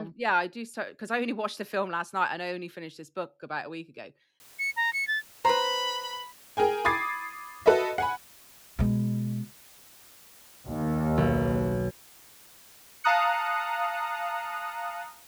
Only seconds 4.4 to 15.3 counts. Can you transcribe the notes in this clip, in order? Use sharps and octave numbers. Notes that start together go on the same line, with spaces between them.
C#7
A#5
C#7
A6
B4 C5 A#5 B5
G#4 A#4 G5 G#5
B5 D6 D#6 G#6 A6 C7
F#4 A4 B4 D#5 E5
F#5 G#5 B5
B2 G#3
D#2
B1
F5 A5 A#5 D#6 F#6 C#7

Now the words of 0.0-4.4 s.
I'm yeah, I do start because I only watched the film last night and I only finished this book about a week ago.